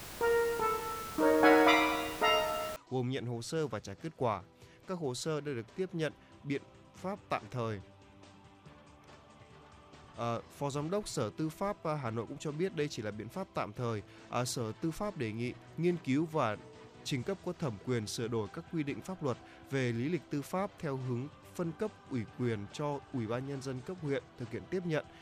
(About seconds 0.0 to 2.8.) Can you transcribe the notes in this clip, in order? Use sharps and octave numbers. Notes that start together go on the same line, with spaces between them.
A#4
A4
D#4 A#4 C#5
D#4 A#4 C#5 E5 F#5 G#5
E5 F5 B5 D6 D#6
A4 D#5 F5 A#5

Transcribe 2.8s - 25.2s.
gồm nhận hồ sơ và trả kết quả. Các hồ sơ đã được tiếp nhận biện pháp tạm thời À, Phó Giám đốc Sở Tư pháp ờ, Hà Nội cũng cho biết đây chỉ là biện pháp tạm thời. À, Sở Tư pháp đề nghị nghiên cứu và trình cấp có thẩm quyền sửa đổi các quy định pháp luật về lý lịch tư pháp theo hướng phân cấp ủy quyền cho Ủy ban Nhân dân cấp huyện thực hiện tiếp nhận,